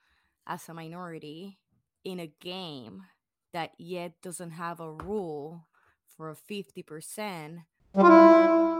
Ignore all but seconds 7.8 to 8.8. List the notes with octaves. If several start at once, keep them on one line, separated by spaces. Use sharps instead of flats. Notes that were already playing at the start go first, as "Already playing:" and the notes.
G3
F4
E4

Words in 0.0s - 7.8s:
as a minority in a game that yet doesn't have a rule for a 50%